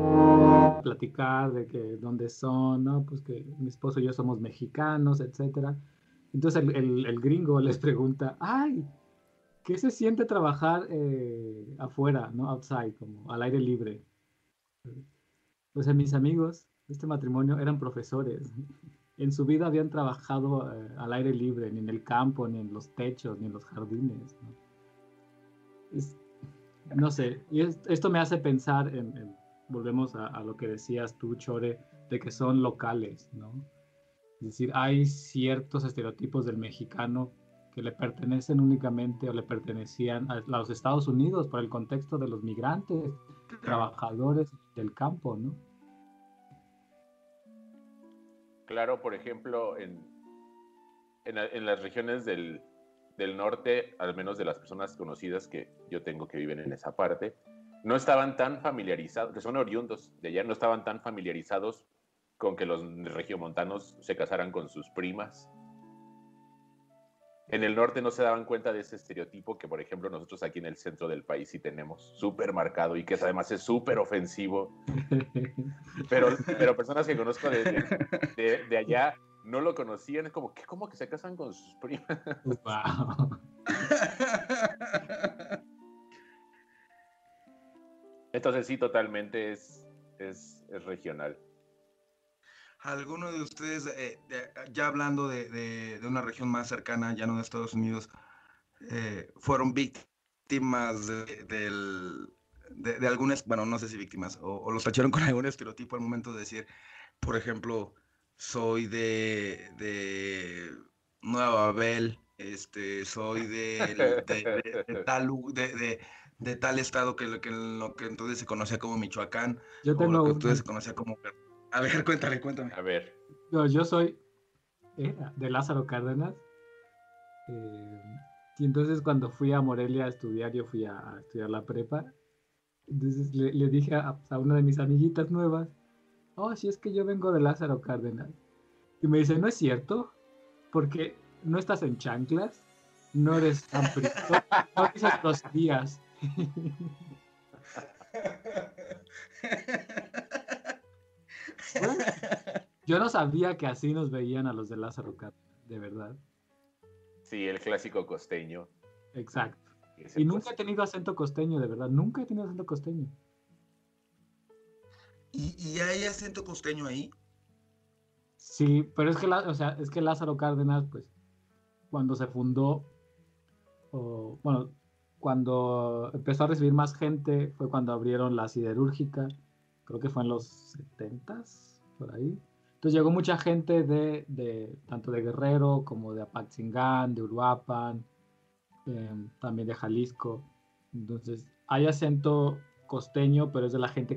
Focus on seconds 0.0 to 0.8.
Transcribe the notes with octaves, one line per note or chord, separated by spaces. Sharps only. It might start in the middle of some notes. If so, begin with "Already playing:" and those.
Already playing: F2 D#3
D#4
D#4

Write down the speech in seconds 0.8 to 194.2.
platicar de que dónde son, ¿no? Pues que mi esposo y yo somos mexicanos, etcétera. Entonces el, gringo les pregunta, ay, ¿qué se siente trabajar eh, afuera, ¿no? Outside, como al aire libre. Pues mis amigos de este matrimonio eran profesores. En su vida habían trabajado eh, al aire libre, ni en el campo, ni en los techos, ni en los jardines. ¿no? sé, y esto me hace pensar en volvemos a, lo que decías tú, Chore, de que son locales, ¿no? Es decir, hay ciertos estereotipos del mexicano que le pertenecen únicamente o le pertenecían a los Estados Unidos por el contexto de los migrantes, trabajadores del campo, ¿no? Claro, por ejemplo, en, en, las regiones del, del norte, al menos de las personas conocidas que yo tengo que viven en esa parte, no estaban tan familiarizados, que son oriundos de allá, no estaban tan familiarizados con que los regiomontanos se casaran con sus primas. En el norte no se daban cuenta de ese estereotipo que, por ejemplo, nosotros aquí en el centro del país sí tenemos súper marcado y que además es súper ofensivo. Pero, pero personas que conozco de, de, allá no lo conocían. Es como, ¿qué? ¿Cómo que se casan con sus primas? Wow. Entonces sí, totalmente es, es, regional. ¿Alguno de ustedes, eh, ya hablando de, una región más cercana, ya no de Estados Unidos, eh, fueron víctimas de, del, de, algunas, bueno, no sé si víctimas, o, los tacharon con algún estereotipo al momento de decir, por ejemplo, soy de, de Nueva Babel, este, soy de, de, tal, de, tal estado que lo, que lo que entonces se conocía como Michoacán, yo tengo o lo que entonces se conocía como... A ver, cuéntale, cuéntame. A ver. Yo, yo soy de Lázaro Cárdenas. Eh, y entonces cuando fui a Morelia a estudiar, yo fui a, estudiar la prepa. Entonces le, dije a, a, una de mis amiguitas nuevas, oh, si es que yo vengo de Lázaro Cárdenas. Y me dice, no es cierto, porque no estás en chanclas, no eres tan no dices los días. Yo no sabía que así nos veían a los de Lázaro Cárdenas, de verdad. Sí, el clásico costeño. Exacto. Y nunca he tenido acento costeño, de verdad. Nunca he tenido acento costeño. ¿Y, hay acento costeño ahí? Sí, pero es que, o sea, es que Lázaro Cárdenas, pues, cuando se fundó, o, bueno, cuando empezó a recibir más gente, fue cuando abrieron la siderúrgica, creo que fue en los 70 por ahí. Entonces llegó mucha gente de, tanto de Guerrero como de Apatzingán, de Uruapan, em, también de Jalisco. Entonces hay acento costeño, pero es de la gente